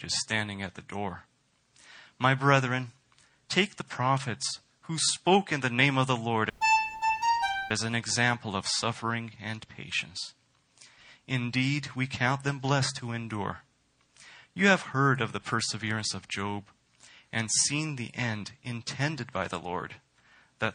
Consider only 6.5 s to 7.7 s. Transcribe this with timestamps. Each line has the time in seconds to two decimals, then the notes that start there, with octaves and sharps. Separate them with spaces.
6.61 A5
7.02 A5
7.22 A#5
7.42 G5